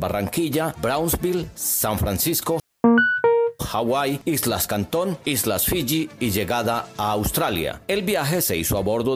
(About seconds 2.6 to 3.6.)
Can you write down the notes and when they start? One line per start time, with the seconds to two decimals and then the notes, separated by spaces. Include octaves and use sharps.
2.84 A#3
2.98 F#6
3.24 A#4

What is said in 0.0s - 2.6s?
Barranquilla, Brownsville, San Francisco,